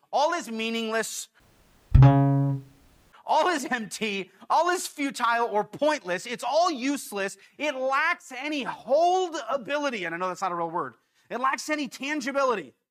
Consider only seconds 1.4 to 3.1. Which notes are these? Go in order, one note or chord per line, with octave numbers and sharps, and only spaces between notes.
C3
C#3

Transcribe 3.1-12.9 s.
All is empty. All is futile or pointless. It's all useless. It lacks any hold ability. And I know that's not a real word. It lacks any tangibility.